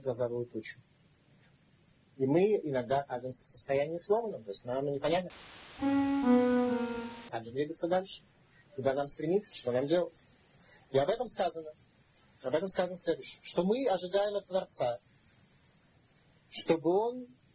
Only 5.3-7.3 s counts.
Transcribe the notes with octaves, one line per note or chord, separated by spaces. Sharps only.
C#4
B3
A#3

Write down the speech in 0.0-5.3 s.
газовую тучу. И мы иногда оказываемся в состоянии сломанном. То есть нам непонятно,